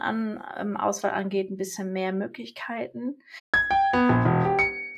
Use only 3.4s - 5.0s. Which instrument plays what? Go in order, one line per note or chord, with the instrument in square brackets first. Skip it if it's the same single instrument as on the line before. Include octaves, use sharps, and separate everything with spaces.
[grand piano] G#6
G5
B3
A#1
E1
G4
C#7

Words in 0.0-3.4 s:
an, ähm, Auswahl angeht, ein bisschen mehr Möglichkeiten.